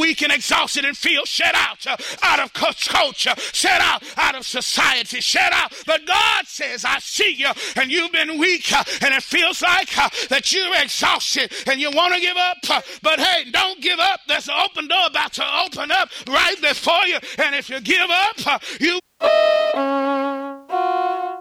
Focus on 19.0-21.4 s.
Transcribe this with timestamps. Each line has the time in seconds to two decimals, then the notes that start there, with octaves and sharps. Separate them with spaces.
19.21 D#5 E5
19.76 C#4
20.70 F4 F#4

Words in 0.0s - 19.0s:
weak and exhausted and feel shut out uh, out of culture, shut out out of society, shut out. But God says, I see you and you've been weak uh, and it feels like that you're exhausted and you want to give up. uh, But hey, don't give up. There's an open door about to open up right before you. And if you give up, uh, you